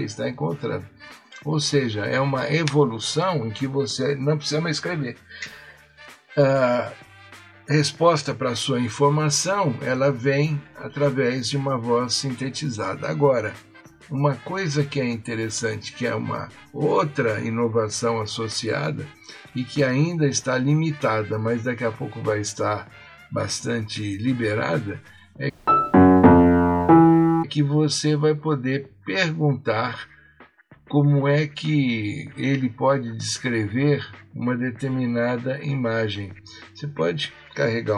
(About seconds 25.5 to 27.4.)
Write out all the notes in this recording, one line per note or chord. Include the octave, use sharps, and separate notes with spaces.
E6
F#2
F2
E3